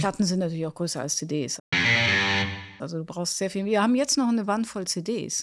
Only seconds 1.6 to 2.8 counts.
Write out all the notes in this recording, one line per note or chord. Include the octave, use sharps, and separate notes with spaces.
F2
A#2
A#2
G2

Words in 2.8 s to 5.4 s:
Also du brauchst sehr viel. Wir haben jetzt noch eine Wand voll CDs.